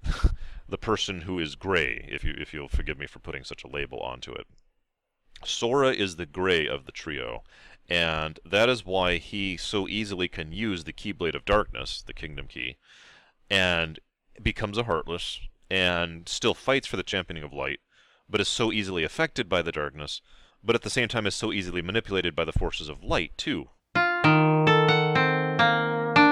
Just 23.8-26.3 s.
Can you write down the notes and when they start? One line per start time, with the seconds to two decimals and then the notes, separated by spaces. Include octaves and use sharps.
23.95 F4
24.24 D#3
24.67 A4
24.88 F#5
25.15 C4
25.59 A#3
26.16 D4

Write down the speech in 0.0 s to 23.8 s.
the person who is gray, if you if you'll forgive me for putting such a label onto it. Sora is the gray of the trio, and that is why he so easily can use the Keyblade of Darkness, the Kingdom Key, and becomes a Heartless, and still fights for the championing of light, but is so easily affected by the darkness, but at the same time is so easily manipulated by the forces of light too,